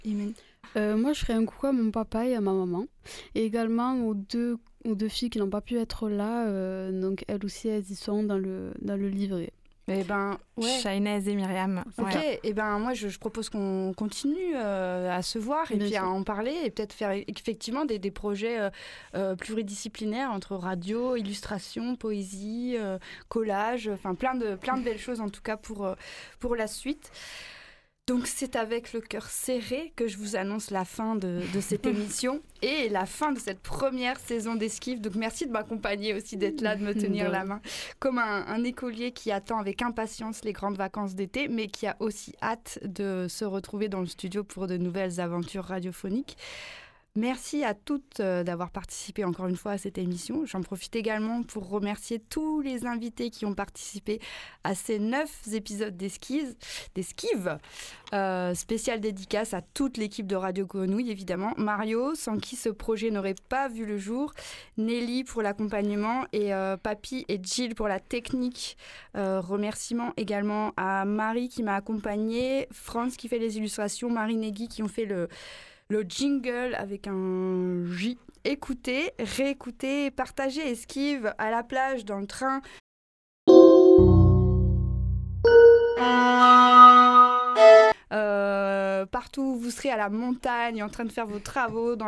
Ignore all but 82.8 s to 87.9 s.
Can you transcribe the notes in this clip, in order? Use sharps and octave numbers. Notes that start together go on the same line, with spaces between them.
E4 F#4 C5
B1 F#2
A#4 F#6
B3
D#6
A4 E5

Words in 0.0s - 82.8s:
Moi, je ferai un coucou à mon papa et à ma maman. Et également aux deux, aux deux filles qui n'ont pas pu être là. donc, elles aussi, elles y sont dans le, dans le livret. Eh ben, ouais. Shainaz et Myriam. Ok, Voilà. et ben moi je, je propose qu'on continue euh, à se voir et Bien puis à en parler et peut-être faire effectivement des, des projets euh, euh, pluridisciplinaires entre radio, illustration, poésie, euh, collage, enfin plein de, plein de belles choses en tout cas pour, pour la suite. Donc c'est avec le cœur serré que je vous annonce la fin de, de cette émission et la fin de cette première saison d'esquive. Donc merci de m'accompagner aussi, d'être là, de me tenir la main, comme un, un écolier qui attend avec impatience les grandes vacances d'été, mais qui a aussi hâte de se retrouver dans le studio pour de nouvelles aventures radiophoniques. Merci à toutes euh, d'avoir participé encore une fois à cette émission. J'en profite également pour remercier tous les invités qui ont participé à ces neuf épisodes d'esquive. d'esquive. Euh, spéciale dédicace à toute l'équipe de Radio Grenouille, évidemment. Mario, sans qui ce projet n'aurait pas vu le jour. Nelly pour l'accompagnement et euh, Papy et Jill pour la technique. Euh, remerciements également à Marie qui m'a accompagnée, Franz qui fait les illustrations, Marie Negui qui ont fait le, le jingle avec un J. Écoutez, réécoutez, partagez Esquive à la plage, dans le train,